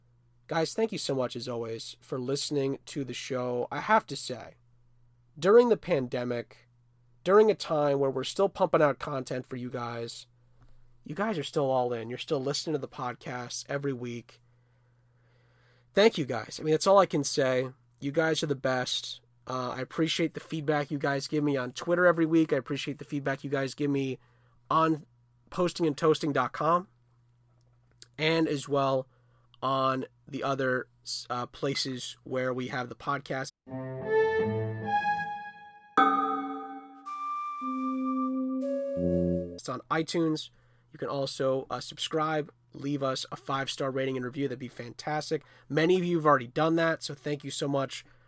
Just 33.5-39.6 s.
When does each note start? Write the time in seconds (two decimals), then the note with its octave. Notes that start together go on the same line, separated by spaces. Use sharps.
33.69 C3
34.04 A4
34.45 A2
34.85 G#5
35.97 C#4 A4 G5 D#6 E6
37.06 D6
37.62 C4
38.62 C#5
38.97 F2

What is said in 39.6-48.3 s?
It's on iTunes. You can also uh, subscribe leave us a five star rating and review. That'd be fantastic. Many of you have already done that, so thank you so much